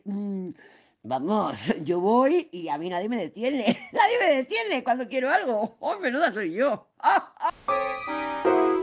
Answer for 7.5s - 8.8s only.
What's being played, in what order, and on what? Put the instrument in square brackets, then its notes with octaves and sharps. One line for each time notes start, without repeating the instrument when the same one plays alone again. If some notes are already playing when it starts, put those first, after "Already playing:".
[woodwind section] C4 A4 C#5 [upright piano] D6 [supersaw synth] D#6 B6 D7
[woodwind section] G3 C#4 D#4
[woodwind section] A#3 G#4 [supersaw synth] E4 [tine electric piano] F#4 [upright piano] A#4 C5 F#5